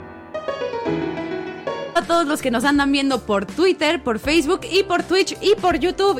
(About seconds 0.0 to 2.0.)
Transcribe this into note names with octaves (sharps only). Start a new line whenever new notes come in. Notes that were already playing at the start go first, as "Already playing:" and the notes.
Already playing: F#1 E2 E3 F#4
D#5
C#5
B4
A#4
D#2 C#3 E3 E4 G#4
F#4
E4
F#4
F#4
A#4 C#5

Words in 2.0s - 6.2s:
a todos los que nos andan viendo por Twitter, por Facebook y por Twitch y por YouTube.